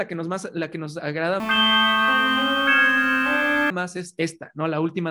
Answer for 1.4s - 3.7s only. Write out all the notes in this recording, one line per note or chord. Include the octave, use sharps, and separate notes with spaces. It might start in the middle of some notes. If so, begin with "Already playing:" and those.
Already playing: A3
D#6 G6 C7 E7 G7
C4
C#4
C4 F6 G#6 C#7 E7
D4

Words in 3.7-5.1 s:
más es esta, ¿no? La última